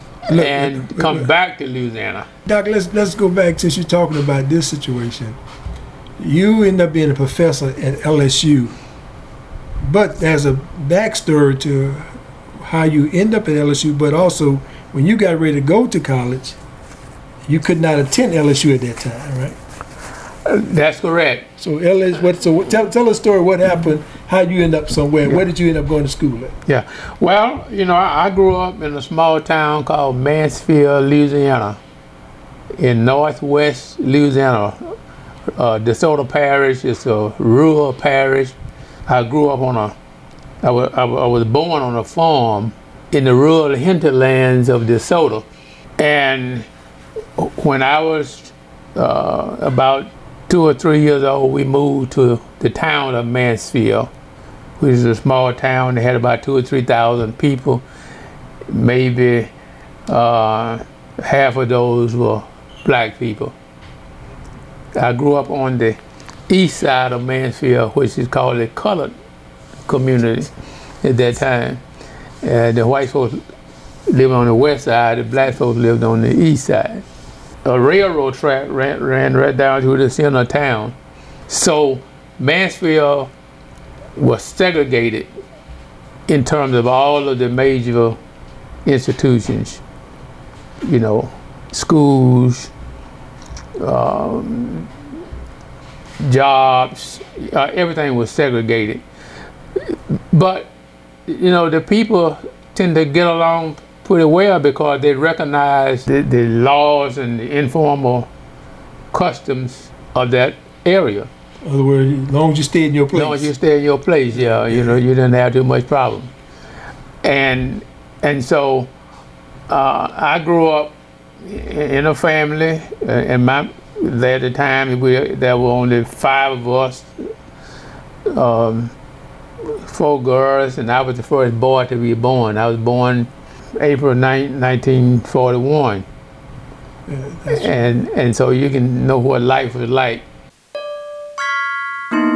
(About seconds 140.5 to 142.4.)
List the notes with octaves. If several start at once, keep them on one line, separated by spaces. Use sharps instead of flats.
D5
C#6 F6 G#6 B6
A#3 B3 D#4 E4 C6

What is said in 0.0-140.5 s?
Look, and come look. back to Louisiana. Doc, let's let's go back since you're talking about this situation. You end up being a professor at LSU, but there's a backstory to how you end up at LSU. But also, when you got ready to go to college, you could not attend LSU at that time, right? That's correct. So LS, what? So tell tell a story. What happened? How you end up somewhere? Where did you end up going to school at? Yeah. Well, you know, I, I grew up in a small town called Mansfield, Louisiana, in northwest Louisiana, Uh, DeSoto Parish is a rural parish. I grew up on a, I was, I was born on a farm in the rural hinterlands of DeSoto. And when I was uh, about two or three years old, we moved to the town of Mansfield, which is a small town. They had about two or three thousand people. Maybe uh, half of those were black people. I grew up on the east side of Mansfield, which is called the colored community at that time. And the white folks lived on the west side, the black folks lived on the east side. A railroad track ran, ran right down through the center of town. So Mansfield was segregated in terms of all of the major institutions, you know, schools, um, jobs, uh, everything was segregated. But, you know, the people tend to get along pretty well because they recognize the, the laws and the informal customs of that area. In other words, as long as you stay in your place. As long as you stay in your place, yeah, you know, you didn't have too much problem. And and so uh, I grew up in a family, uh, and my at the time we there were only five of us, um, four girls, and I was the first boy to be born. I was born April 9, 1941. Yeah, and and so you can know what life was like